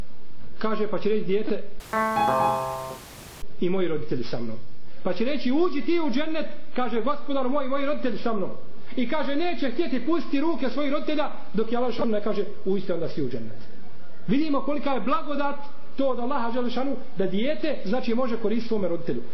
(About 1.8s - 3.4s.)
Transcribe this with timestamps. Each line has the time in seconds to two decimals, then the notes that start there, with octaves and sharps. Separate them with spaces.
1.93 A3
2.16 G#5
2.28 C3
2.40 G#5